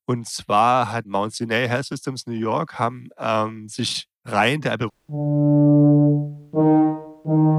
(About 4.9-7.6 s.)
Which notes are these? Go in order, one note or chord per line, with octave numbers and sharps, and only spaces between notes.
D3
D#3
D#3